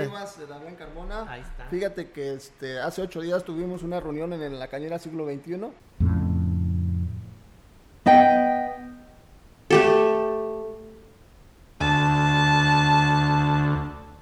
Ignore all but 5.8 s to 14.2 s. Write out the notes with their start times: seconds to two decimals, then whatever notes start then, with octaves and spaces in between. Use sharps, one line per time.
6.00 F2 A2 C#3
8.06 B3 D#5 G5
9.70 A3 G4 A4
11.80 D2 A5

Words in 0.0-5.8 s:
Rivas, de Damián Carmona. Ahí está. Fíjate que este, hace ocho días tuvimos una reunión en la cañera siglo XXI.